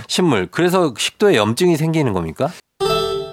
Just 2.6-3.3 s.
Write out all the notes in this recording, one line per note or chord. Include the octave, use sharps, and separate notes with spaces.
G4 A4 E5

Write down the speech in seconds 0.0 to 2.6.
신물. 그래서 식도에 염증이 생기는 겁니까?